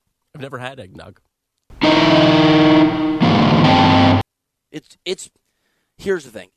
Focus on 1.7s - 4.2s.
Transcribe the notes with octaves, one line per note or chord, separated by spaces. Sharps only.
D#4 E4 A#4 D#5
G#2 D3 E3 A#3
G2 B3 C4 D#5 G5 A5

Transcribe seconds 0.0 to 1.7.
I've never had eggnog.